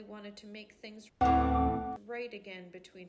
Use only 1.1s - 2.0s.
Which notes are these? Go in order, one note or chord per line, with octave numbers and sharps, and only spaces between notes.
D2 A2 E3 C4 F#5 D6